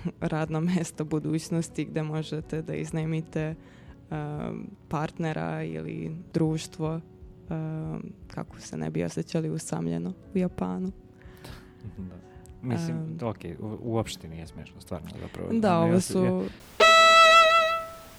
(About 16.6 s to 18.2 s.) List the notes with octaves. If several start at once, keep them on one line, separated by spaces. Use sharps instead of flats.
E5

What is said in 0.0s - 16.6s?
radna mesta budućnosti gdje možete da iznajmite partnera ili društvo e, kako se ne bi osjećali usamljeno u Japanu. Da. Mislim, Em. ok, uopšte nije smešno, stvarno zapravo. Da, ovo su